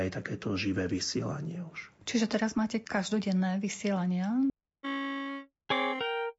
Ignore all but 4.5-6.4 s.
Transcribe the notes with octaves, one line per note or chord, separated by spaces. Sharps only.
C#4
C4 G#4 C#5 D6
A#4 G5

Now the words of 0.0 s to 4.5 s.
aj takéto živé vysielanie už. Čiže teraz máte každodenné vysielania